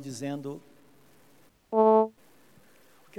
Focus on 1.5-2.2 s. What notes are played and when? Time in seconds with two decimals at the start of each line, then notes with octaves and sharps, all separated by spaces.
1.74 A3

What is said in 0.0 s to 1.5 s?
dizendo: